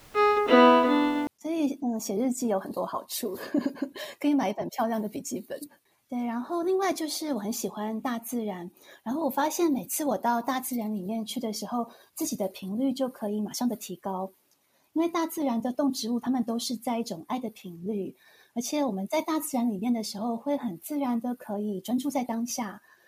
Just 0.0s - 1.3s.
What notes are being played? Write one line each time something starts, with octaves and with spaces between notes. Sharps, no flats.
G#4
B3 E4
D4